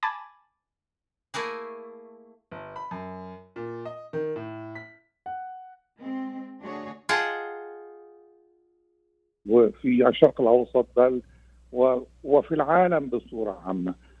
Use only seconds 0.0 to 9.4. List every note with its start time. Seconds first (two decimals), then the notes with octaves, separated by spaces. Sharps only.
0.03 G#5 A5 B5 D6 G#6 A6
1.34 A3 A#3 E4 G#4
2.51 G1
2.76 B5
2.91 F#2
3.56 A#2
3.85 D#5
4.13 D#3
4.36 A2
4.75 B6
5.26 F#5
6.00 G#3 C4
6.60 D3 A3 D4 F#4 G#4 C#5
7.09 F4 G#4 D#5 F#5 G5 A5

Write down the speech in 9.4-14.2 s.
في الشرق الأوسط بل وفي العالم بصورة عامة.